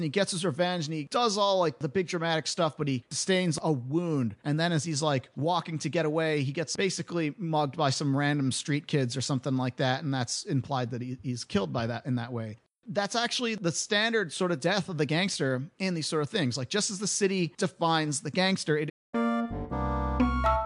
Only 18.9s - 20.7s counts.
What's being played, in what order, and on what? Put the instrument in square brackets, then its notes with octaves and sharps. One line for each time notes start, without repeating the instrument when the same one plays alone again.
[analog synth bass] A#3 [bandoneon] D5 F5
[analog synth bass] G1 [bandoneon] D#2 D3
[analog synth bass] C2 [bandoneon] A#3 B3 D4
[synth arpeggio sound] B3 [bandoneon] C#6 F6
[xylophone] E5 A5 E6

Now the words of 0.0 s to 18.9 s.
he gets his revenge and he does all like the big dramatic stuff, but he sustains a wound. And then as he's like walking to get away, he gets basically mugged by some random street kids or something like that. And that's implied that he, he's killed by that in that way that's actually the standard sort of death of the gangster in these sort of things. Like just as the city defines the gangster, it